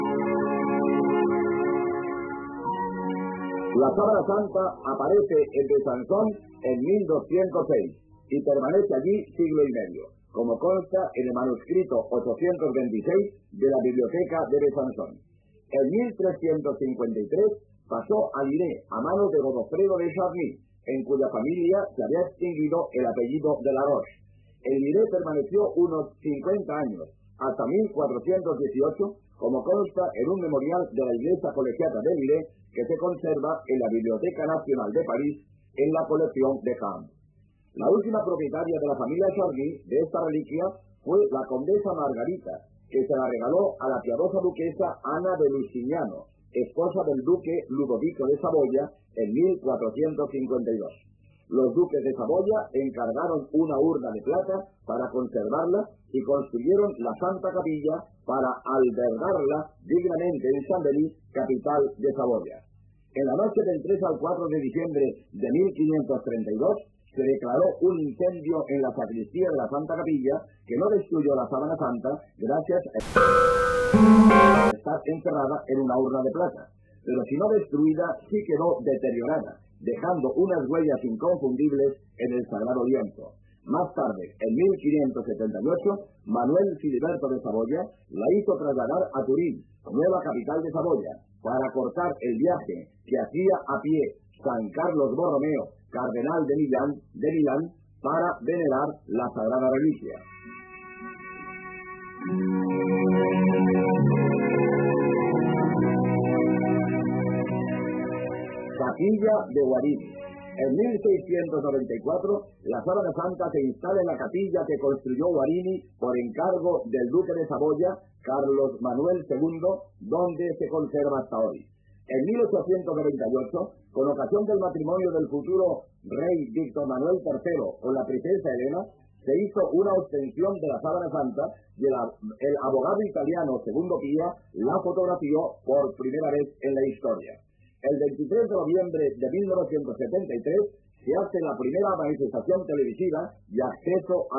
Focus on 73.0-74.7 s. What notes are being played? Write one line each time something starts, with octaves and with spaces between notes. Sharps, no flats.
B4 C5 D#6 E6
G#3 A3
G4 C5 C#5 F5 G5
A#4 D#5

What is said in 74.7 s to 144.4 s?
estar encerrada en una urna de plata, pero si no destruida sí quedó deteriorada, dejando unas huellas inconfundibles en el sagrado lienzo. Más tarde, en 1578, Manuel Filiberto de Saboya la hizo trasladar a Turín, nueva capital de Saboya, para cortar el viaje que hacía a pie San Carlos Borromeo, cardenal de Milán, de Milán para venerar la sagrada reliquia. Capilla de Guarini. En 1694, la Sábana Santa se instala en la capilla que construyó Guarini por encargo del duque de Saboya, Carlos Manuel II, donde se conserva hasta hoy. En 1898, con ocasión del matrimonio del futuro rey Víctor Manuel III con la princesa Elena, se hizo una ostensión de la sábana santa y el, abogado italiano Segundo Pía la fotografió por primera vez en la historia. El 23 de noviembre de 1973 se hace la primera manifestación televisiva y acceso a